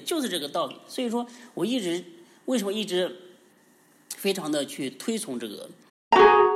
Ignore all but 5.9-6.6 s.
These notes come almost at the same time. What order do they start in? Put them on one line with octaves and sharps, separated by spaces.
A#5 F#4 G#4